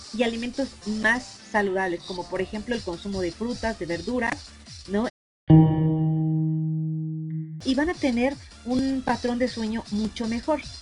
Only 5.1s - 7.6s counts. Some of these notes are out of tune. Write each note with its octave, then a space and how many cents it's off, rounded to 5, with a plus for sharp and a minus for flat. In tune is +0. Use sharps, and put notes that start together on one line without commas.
D#3 +25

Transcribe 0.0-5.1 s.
y alimentos más saludables, como por ejemplo el consumo de frutas, de verduras, ¿no?